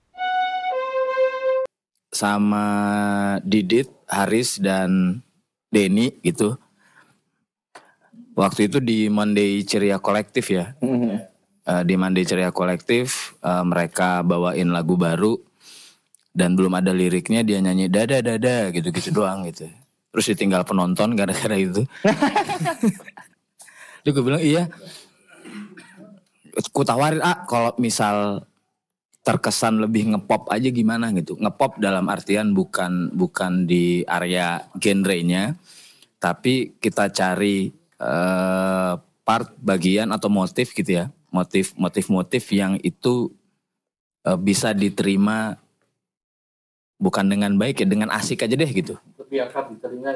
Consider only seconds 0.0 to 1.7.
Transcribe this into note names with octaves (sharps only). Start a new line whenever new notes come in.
F#5
C5
C5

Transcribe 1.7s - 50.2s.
sama Didit, Haris dan Denny gitu. waktu itu di Monday Ceria Kolektif ya. Eh, di Monday Ceria Kolektif eh, mereka bawain lagu baru dan belum ada liriknya dia nyanyi dada dada gitu-gitu doang gitu. Terus ditinggal penonton gara-gara itu. Terus gue bilang iya. Ku tawarin ah kalau misal terkesan lebih ngepop aja gimana gitu. Ngepop dalam artian bukan bukan di area genrenya, tapi kita cari eh, part bagian atau motif gitu ya. Motif motif-motif yang itu eh, bisa diterima bukan dengan baik ya, dengan asik aja deh gitu. Lebih akrab di telinga